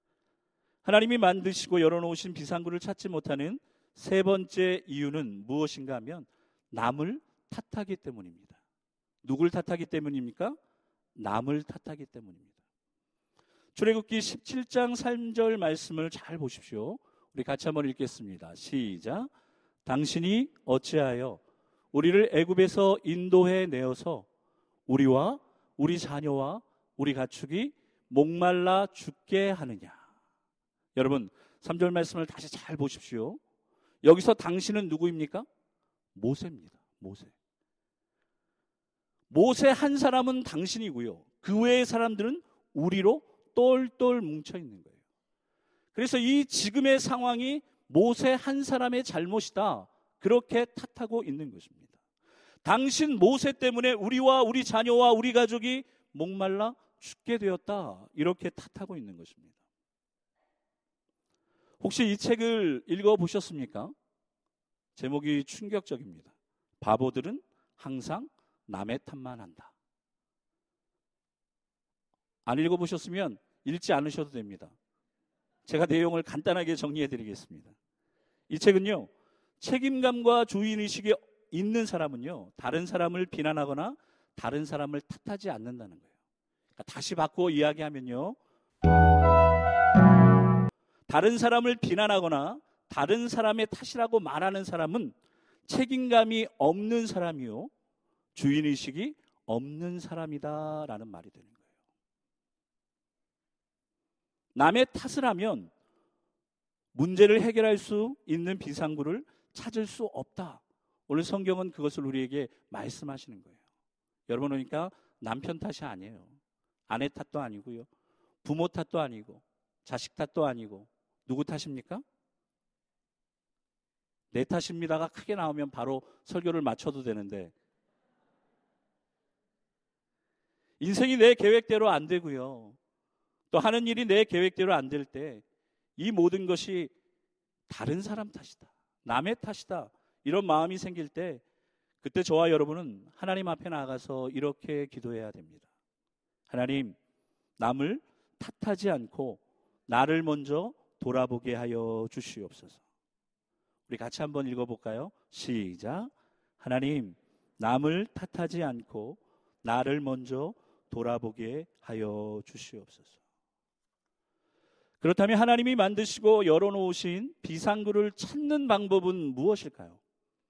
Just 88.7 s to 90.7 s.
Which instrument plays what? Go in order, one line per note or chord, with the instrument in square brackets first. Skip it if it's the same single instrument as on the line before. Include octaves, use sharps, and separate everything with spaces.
[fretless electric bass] E2 [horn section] B3 D4 F#5
[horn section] B4 E5
F5 F#5
[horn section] F#2 E3 [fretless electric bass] B2 F#3 G#3